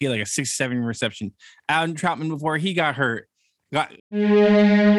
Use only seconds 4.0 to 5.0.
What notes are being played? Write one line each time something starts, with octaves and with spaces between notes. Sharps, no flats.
G#3